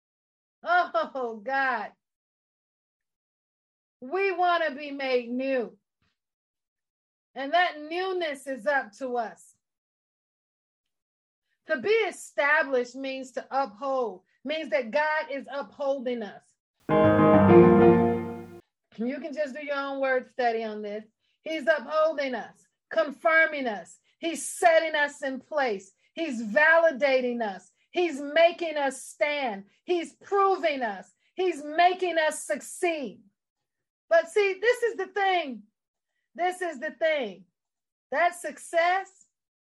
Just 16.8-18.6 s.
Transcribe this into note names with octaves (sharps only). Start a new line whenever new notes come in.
D#3 G#3
G#2
D#3 G#3
G2
F3 A#3 F4
G2
F3 A#3 F4